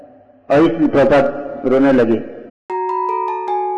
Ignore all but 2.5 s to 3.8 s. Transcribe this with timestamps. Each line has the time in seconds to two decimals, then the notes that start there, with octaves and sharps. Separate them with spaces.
2.70 F#4 A#5
2.89 B5
3.09 A4 A#5
3.28 A5
3.48 F#4 G#5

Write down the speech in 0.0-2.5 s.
और इसमें प्रभुपाद रोने लगे